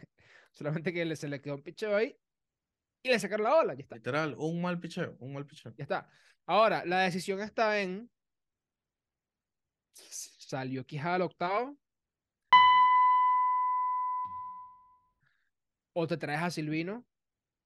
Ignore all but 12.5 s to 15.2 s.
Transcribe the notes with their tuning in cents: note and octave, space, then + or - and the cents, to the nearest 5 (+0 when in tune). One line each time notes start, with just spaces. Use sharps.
B5 +25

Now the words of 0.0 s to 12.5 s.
Solamente que le- se le quedó un picheo ahí y le sacaron la ola, ya está. Literal, un mal picheo, un mal picheo. Ya está. Ahora, la decisión está en. Salió Quijada al octavo.